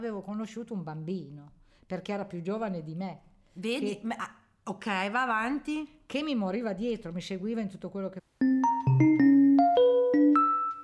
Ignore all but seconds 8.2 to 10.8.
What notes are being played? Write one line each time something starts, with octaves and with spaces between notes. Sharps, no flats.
C4
A#5
C3
D#4
C#4
F5
B4
D4
E6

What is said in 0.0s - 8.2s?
avevo conosciuto un bambino, perché era più giovane di me, Vedi? Che- Ma- ah, ok, va avanti. che mi moriva dietro, mi seguiva in tutto quello che